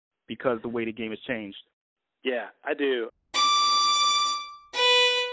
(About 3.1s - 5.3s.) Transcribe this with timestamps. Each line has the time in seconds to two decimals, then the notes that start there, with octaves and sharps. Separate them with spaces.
3.35 D6
4.74 B4